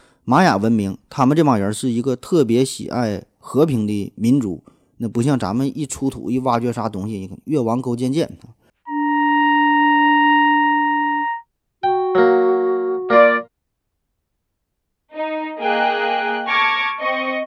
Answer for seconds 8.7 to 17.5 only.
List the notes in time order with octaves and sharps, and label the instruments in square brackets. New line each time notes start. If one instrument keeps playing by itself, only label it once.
[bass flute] D4 [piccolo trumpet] A#5
[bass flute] F#4 [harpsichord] G5
[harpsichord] F#3 A#3
[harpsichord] A#3 F4 [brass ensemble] D5
[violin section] D#4
A#3 G#4 D#5 G5 F#6
A5 C#6 D6 F6 G#6 A#6
C4 D#5 C#6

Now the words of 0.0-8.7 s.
玛雅文明，他们这帮人是一个特别喜爱和平的民族。那不像咱们一出土一挖掘啥东西，越王勾践剑，